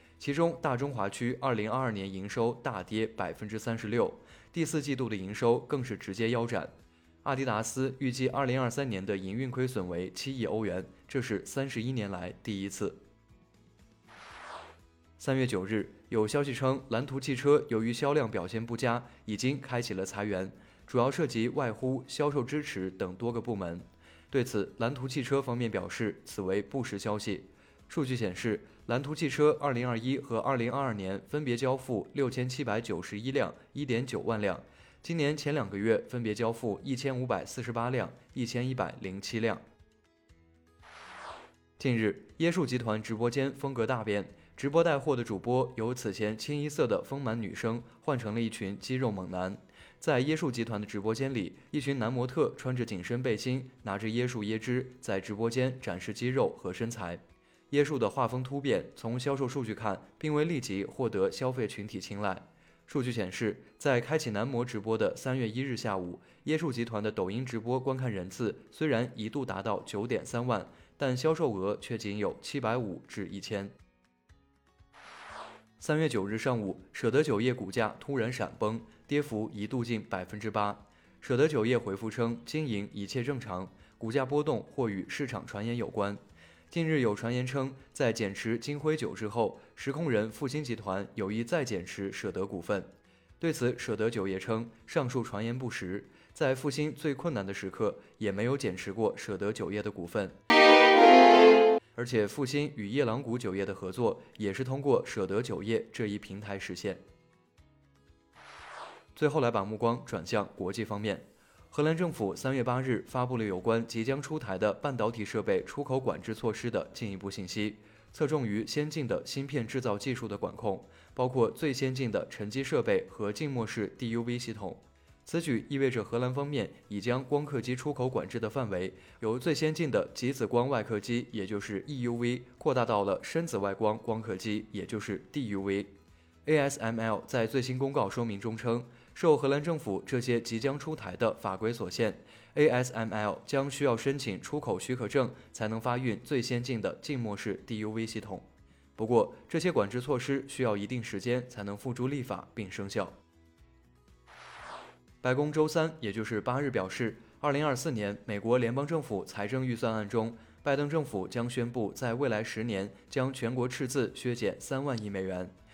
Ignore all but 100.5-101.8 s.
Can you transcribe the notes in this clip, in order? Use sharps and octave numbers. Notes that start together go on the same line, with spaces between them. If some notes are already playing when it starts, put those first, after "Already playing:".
Already playing: A#3 D#4 G4
B4
A3 C4 F4 G#4 A#4
A4